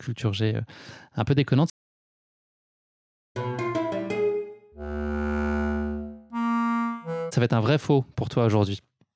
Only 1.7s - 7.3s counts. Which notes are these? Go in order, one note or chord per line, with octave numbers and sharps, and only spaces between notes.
B2
F4
E4
G3
G#4
D2
A#3
E3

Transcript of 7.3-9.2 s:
Ça va être un vrai faux pour toi aujourd'hui.